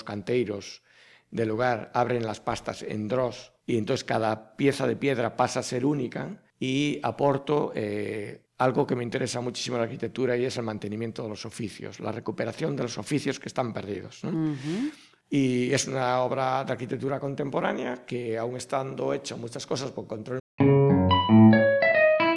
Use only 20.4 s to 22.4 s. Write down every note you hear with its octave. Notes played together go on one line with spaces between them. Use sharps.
C#3
F#2
B5
A2
C#5
E5
D#5
E4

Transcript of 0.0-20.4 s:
canteiros del lugar abren las pastas en dross y entonces cada pieza de piedra pasa a ser única y aporto eh, algo que me interesa muchísimo en la arquitectura y es el mantenimiento de los oficios, la recuperación de los oficios que están perdidos. ¿no? Y es una obra de arquitectura contemporánea que, aun estando hecha muchas cosas por control